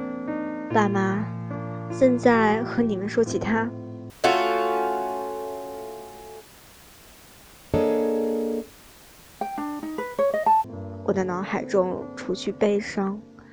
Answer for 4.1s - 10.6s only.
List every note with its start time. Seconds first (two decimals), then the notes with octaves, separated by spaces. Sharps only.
4.24 A3 C#4 F4 F#4
7.74 A#3 D4 G#4 A4 C#5 D#5
9.41 G5
9.58 D4
9.83 D#4
9.98 B4
10.19 C#5
10.34 D#5
10.46 A5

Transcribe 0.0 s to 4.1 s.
爸妈，现在和你们说起他，